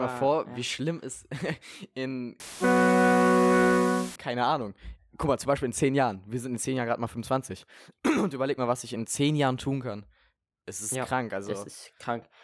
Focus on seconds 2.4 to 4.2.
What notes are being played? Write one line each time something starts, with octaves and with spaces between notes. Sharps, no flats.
F#3 B3 F#4